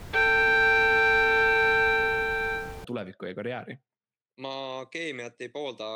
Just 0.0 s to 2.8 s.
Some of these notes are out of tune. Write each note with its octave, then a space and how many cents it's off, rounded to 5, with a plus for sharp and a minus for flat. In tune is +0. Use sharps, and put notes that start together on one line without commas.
A4 +25 G5 +0